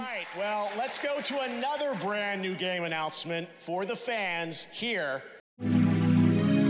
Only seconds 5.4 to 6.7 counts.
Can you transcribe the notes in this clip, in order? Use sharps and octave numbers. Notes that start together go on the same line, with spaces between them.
G#2 E3 G3 B3
C#3 E3 G#3 C#4 D#5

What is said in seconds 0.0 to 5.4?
All right, well, let's go to another brand new game announcement for the fans here